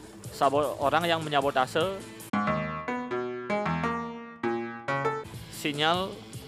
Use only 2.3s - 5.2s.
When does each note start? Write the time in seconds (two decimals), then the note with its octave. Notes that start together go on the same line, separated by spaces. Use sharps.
2.33 G#2
2.47 D#2
2.88 B3
3.11 B2
3.50 G#3
3.66 E2
3.83 A#3
4.43 A#2
4.88 C#3
5.05 A4